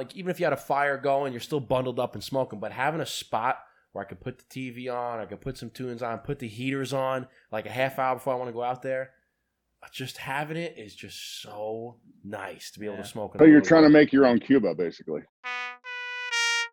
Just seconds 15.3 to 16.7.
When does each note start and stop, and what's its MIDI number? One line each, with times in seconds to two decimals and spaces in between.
15.45 15.73 59
15.86 16.29 71
16.31 16.63 70